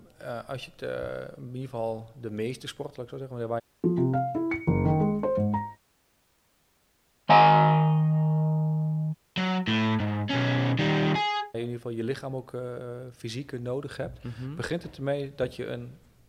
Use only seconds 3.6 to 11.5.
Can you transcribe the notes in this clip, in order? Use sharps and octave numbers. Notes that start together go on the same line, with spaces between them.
F3
C3
F5
E4
C#7
F#1
D#3
G#3
C5
G#2
A#5
D#3 D#5 G#5 A#5
F#3
A2
G#2
B1 C#4
D#3 G3
G#4